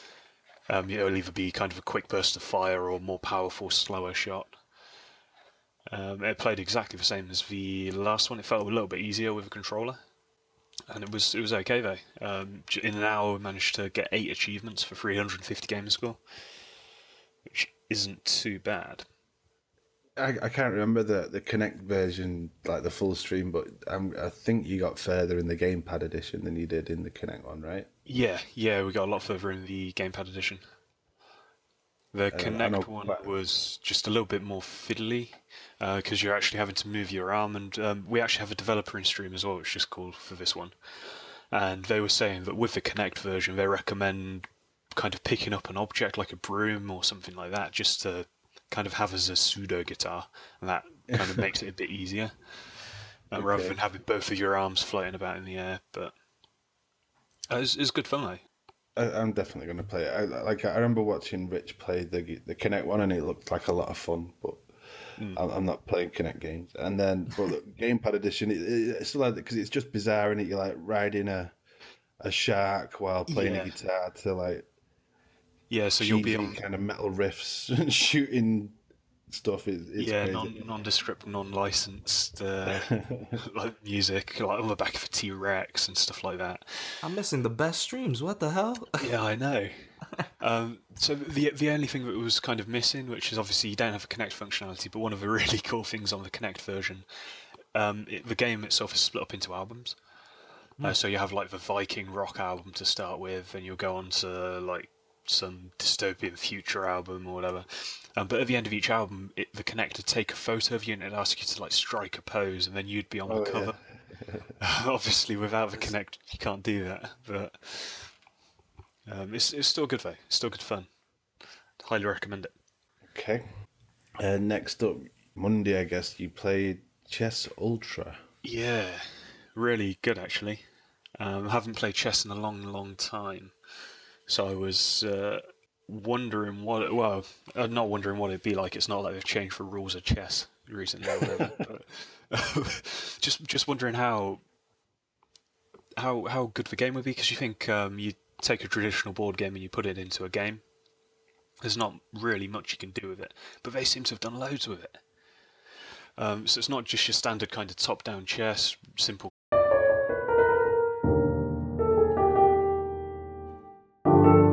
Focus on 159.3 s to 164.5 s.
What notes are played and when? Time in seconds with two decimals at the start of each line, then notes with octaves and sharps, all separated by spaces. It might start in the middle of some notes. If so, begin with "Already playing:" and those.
159.52 D5
159.71 C#5
159.90 C#5
160.09 B4
160.28 A#4
160.38 B4
160.49 A#4
160.65 A#4
161.03 E1 D#2 D3 G3 A#3 A#4
161.79 A4
161.91 A4
161.97 G#4
162.17 G4
162.35 G4
164.05 G2 D3 F3 G4
164.24 A4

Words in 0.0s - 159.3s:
um, it'll either be kind of a quick burst of fire or more powerful, slower shot. Um, it played exactly the same as the last one. It felt a little bit easier with a controller, and it was it was okay though. Um, in an hour, we managed to get eight achievements for 350 game score, which isn't too bad. I, I can't remember the, the Kinect version, like the full stream, but I'm, I think you got further in the Gamepad edition than you did in the Kinect one, right? Yeah, yeah, we got a lot further in the Gamepad edition. The uh, Kinect one was just a little bit more fiddly because uh, you're actually having to move your arm, and um, we actually have a developer in stream as well, which is cool for this one. And they were saying that with the Kinect version, they recommend kind of picking up an object like a broom or something like that just to kind of have as a pseudo guitar, and that kind of makes it a bit easier. Um, okay. Rather than having both of your arms floating about in the air, but uh, it's, it's good fun though. I, am definitely going to play it. I, like I remember watching Rich play the the Kinect one, and it looked like a lot of fun. But mm. I'm, I'm, not playing Kinect games. And then, but the Gamepad edition, it, it's still like because it's just bizarre, and it you're like riding a a shark while playing yeah. a guitar to like yeah, so you'll be on kind of metal riffs and shooting stuff. Is, yeah, non, nondescript, non-licensed uh, like music, like on the back of a T Rex and stuff like that. I'm missing the best streams. What the hell? yeah, I know. Um, so the the only thing that was kind of missing, which is obviously you don't have a Kinect functionality, but one of the really cool things on the Kinect version, um, it, the game itself is split up into albums. Mm. Uh, so you have like the Viking rock album to start with, and you'll go on to like some dystopian future album or whatever. Um, but at the end of each album, it, the would take a photo of you and it'd ask you to like strike a pose, and then you'd be on oh, the cover. Yeah. Obviously, without the Kinect, you can't do that. But um, it's it's still good though. It's still good fun. Highly recommend it. Okay. Uh, next up, Monday, I guess you played Chess Ultra. Yeah, really good actually. Um, I haven't played chess in a long, long time. So I was uh, wondering what, it, well, uh, not wondering what it'd be like. It's not like they've changed the rules of chess recently, or whatever, but just just wondering how how how good the game would be because you think um, you take a traditional board game and you put it into a game. There's not really much you can do with it, but they seem to have done loads with it. Um, so it's not just your standard kind of top-down chess, simple